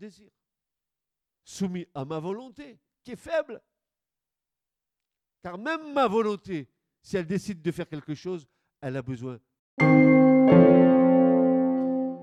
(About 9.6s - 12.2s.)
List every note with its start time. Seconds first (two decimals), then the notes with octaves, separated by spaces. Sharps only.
9.80 D#3 C4 C7
10.48 F3 A4 C#5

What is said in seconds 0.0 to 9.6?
désir, soumis à ma volonté, qui est faible. Car même ma volonté, si elle décide de faire quelque chose, elle a besoin